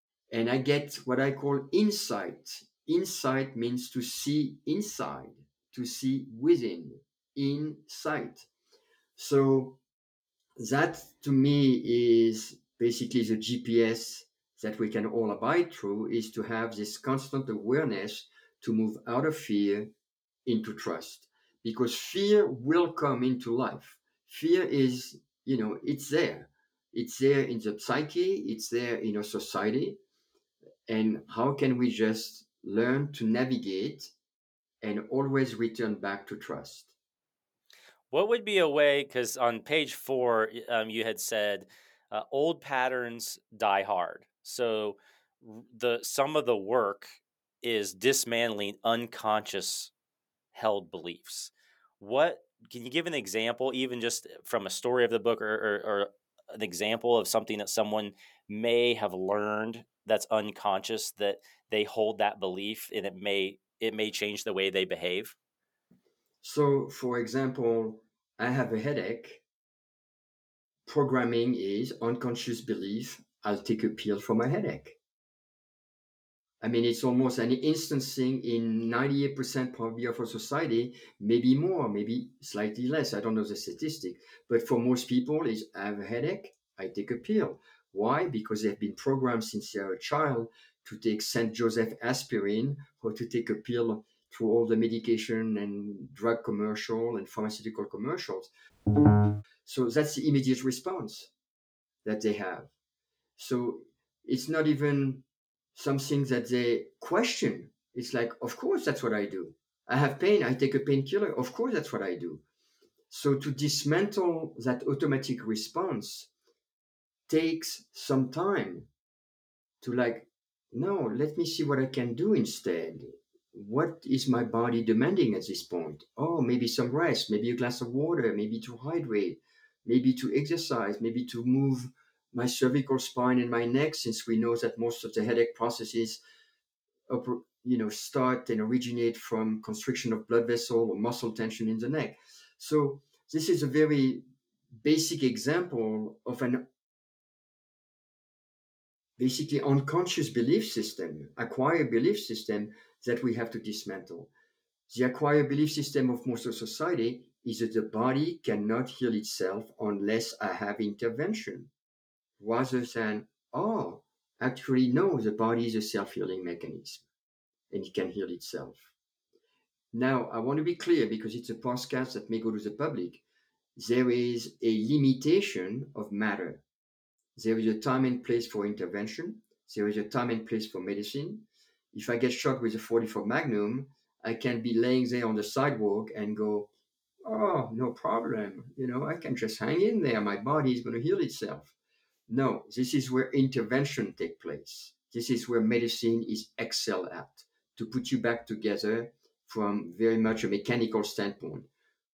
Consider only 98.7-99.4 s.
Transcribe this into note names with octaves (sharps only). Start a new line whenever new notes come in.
G#2
D3
G#2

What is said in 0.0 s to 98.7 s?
and I get what I call insight. Insight means to see inside, to see within, insight. So that to me is basically the GPS that we can all abide through is to have this constant awareness to move out of fear into trust because fear will come into life. Fear is, you know, it's there. It's there in the psyche, it's there in our society. And how can we just learn to navigate and always return back to trust? What would be a way? Because on page four, um, you had said uh, old patterns die hard. So the some of the work is dismantling unconscious held beliefs. What can you give an example, even just from a story of the book, or, or, or an example of something that someone may have learned that's unconscious that they hold that belief and it may it may change the way they behave? So, for example, I have a headache. Programming is unconscious belief. I'll take a pill for my headache. I mean, it's almost an instant thing in 98% probably of our society, maybe more, maybe slightly less. I don't know the statistic. But for most people, is I have a headache, I take a pill. Why? Because they've been programmed since they're a child to take St. Joseph aspirin or to take a pill through all the medication and drug commercial and pharmaceutical commercials.